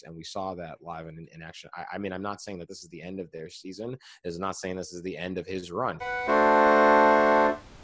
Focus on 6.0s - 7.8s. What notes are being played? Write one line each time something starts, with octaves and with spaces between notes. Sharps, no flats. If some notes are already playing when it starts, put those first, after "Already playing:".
Already playing: B4 F#5
A3 D4 F#4 C5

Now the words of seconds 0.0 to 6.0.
And we saw that live in, in action. I, I mean, I'm not saying that this is the end of their season. Is not saying this is the end of his run.